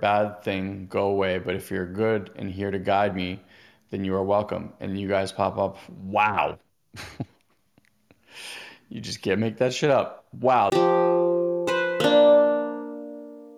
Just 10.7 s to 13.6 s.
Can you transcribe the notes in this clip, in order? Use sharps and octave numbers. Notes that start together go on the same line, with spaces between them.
F3 G4
B4 C5
A#3 D4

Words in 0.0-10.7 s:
bad thing, go away. But if you're good and here to guide me, then you are welcome. And you guys pop up. Wow. you just can't make that shit up. Wow.